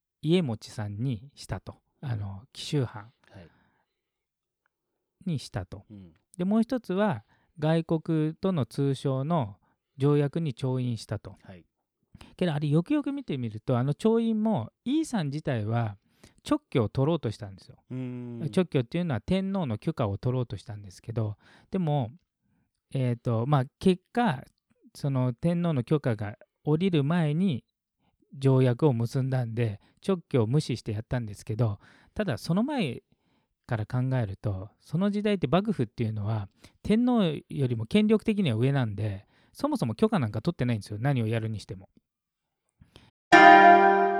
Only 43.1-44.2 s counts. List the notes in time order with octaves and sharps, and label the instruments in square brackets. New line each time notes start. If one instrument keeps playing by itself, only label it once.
[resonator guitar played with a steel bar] G3 D#4 F4 [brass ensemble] F5 G5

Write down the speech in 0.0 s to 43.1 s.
家持さんにしたと。あの紀州藩。はいにしたと。うんでもう一つは外国との通商の条約に調印したと。はいけどあれよくよく見てみるとあの調印もイーさん自体は勅許を取ろうとしたんですよ。うん勅許っていうのは天皇の許可を取ろうとしたんですけどでもえっ、とまあ結果その天皇の許可が下りる前に条約を結んだんで勅許を無視してやったんですけどただその前から考えるとその時代って幕府っていうのは天皇よりも権力的には上なんでそもそも許可なんか取ってないんですよ何をやるにしても。